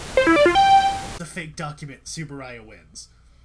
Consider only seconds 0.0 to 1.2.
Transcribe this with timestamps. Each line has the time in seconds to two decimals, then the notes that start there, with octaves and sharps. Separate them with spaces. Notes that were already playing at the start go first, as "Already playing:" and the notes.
0.17 C5
0.27 E4
0.36 D5
0.46 F4
0.55 G5